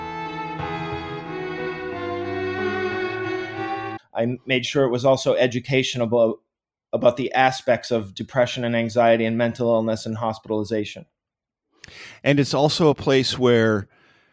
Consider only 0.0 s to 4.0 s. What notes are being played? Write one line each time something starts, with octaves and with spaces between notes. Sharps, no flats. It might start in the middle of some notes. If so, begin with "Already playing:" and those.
Already playing: E2 A4
D#3
E2 G#4
E2
D#3 F#4
B3
G2 F4
G2 F#4
G#3
A2
A2 F#4
A2 G4